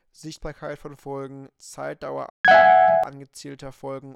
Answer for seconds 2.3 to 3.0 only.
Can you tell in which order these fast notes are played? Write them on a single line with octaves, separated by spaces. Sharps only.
G#6 F#5 E5 G#5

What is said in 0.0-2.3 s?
Sichtbarkeit von Folgen, Zeitdauer